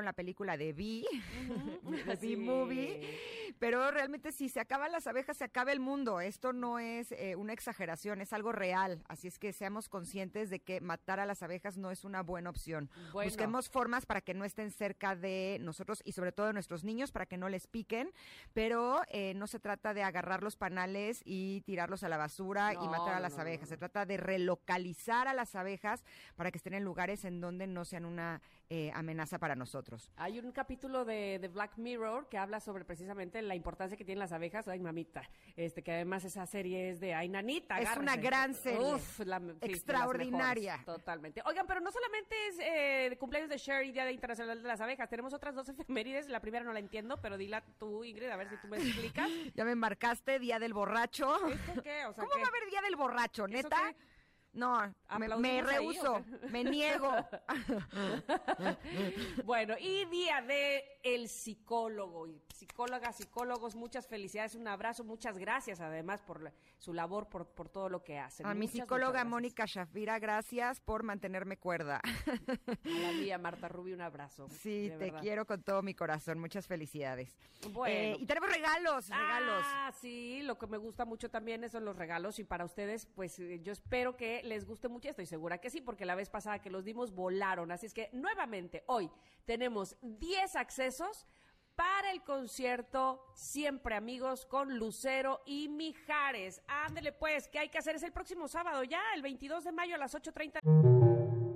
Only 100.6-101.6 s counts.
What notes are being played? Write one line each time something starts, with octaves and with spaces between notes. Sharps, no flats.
D#3
B2
A#2